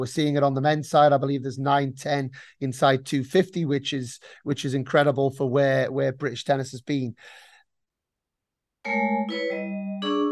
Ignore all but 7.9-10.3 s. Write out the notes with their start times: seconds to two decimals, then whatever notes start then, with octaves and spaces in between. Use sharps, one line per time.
8.85 G#3 A3 A#4 C#5 G#5
9.29 E4 B4 C#5
9.50 G3 D#5
10.02 D4 G#4 D5 C#6 E6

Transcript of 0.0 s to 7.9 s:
We're seeing it on the men's side. I believe there's 910 inside 250 which is which is incredible for where where british tennis has been